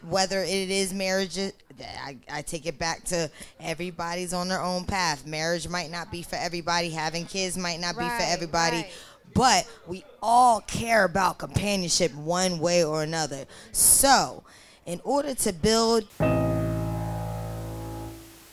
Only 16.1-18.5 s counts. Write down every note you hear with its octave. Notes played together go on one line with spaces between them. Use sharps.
A1 C3 D#5 E7